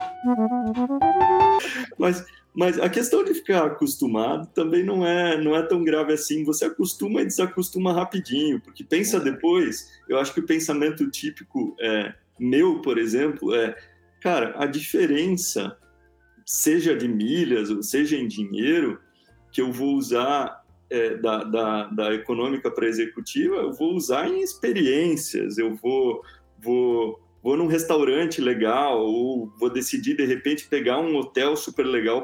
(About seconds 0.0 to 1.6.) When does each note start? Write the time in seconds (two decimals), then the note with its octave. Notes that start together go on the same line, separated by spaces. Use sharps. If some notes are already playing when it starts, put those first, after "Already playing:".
Already playing: F#5
0.24 B3
0.37 A3
0.50 B3
0.62 A3
0.75 B3
0.88 C#4
1.01 E4 G5
1.14 F#4
1.21 A5
1.27 F#4
1.40 G4 A5